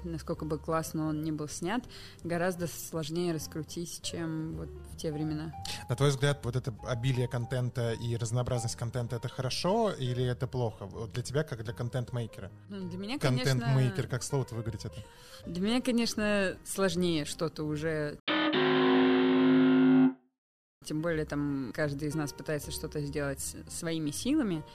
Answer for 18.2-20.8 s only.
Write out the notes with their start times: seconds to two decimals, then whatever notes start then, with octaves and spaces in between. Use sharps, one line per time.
18.29 D#4 D5
18.54 C4 F#4